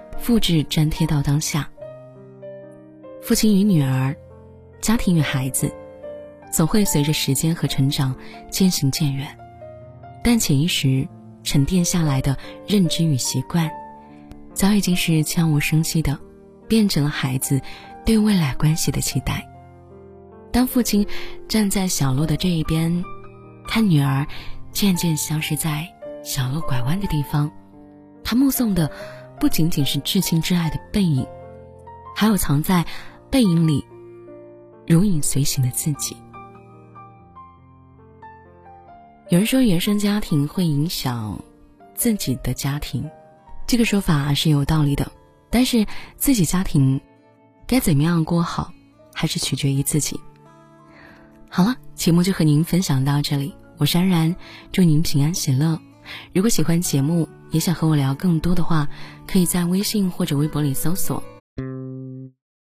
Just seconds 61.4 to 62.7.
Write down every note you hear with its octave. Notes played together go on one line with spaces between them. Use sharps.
C3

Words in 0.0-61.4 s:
复制粘贴到当下。父亲与女儿，家庭与孩子，总会随着时间和成长渐行渐远，但潜意识沉淀下来的认知与习惯，早已经是悄无声息的，变成了孩子对未来关系的期待。当父亲站在小路的这一边，看女儿渐渐消失在。小路拐弯的地方，他目送的不仅仅是至亲至爱的背影，还有藏在背影里如影随形的自己。有人说原生家庭会影响自己的家庭，这个说法是有道理的。但是自己家庭该怎么样过好，还是取决于自己。好了，节目就和您分享到这里，我是安然，祝您平安喜乐。如果喜欢节目，也想和我聊更多的话，可以在微信或者微博里搜索